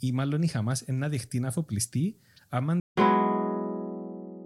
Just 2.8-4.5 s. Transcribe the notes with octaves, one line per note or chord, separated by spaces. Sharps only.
F#3 G#3 B3 E4